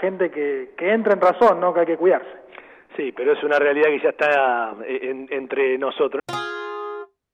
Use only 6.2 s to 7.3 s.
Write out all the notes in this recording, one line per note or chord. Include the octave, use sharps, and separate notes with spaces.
F4 G#4